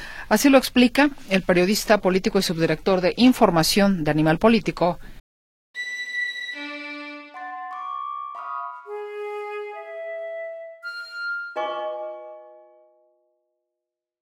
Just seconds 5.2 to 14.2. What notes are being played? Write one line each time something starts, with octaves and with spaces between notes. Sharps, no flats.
B6
D4
F#5 C6 A6
C#6 D6
F5 B5 C#6 D#6 F6
G#4
E5
F6
F4 B4 D#5 G#5 C#6 D6